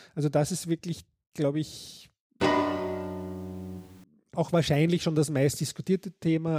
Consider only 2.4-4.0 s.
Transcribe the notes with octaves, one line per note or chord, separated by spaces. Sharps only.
F#2 D4 F#4 D#5 B5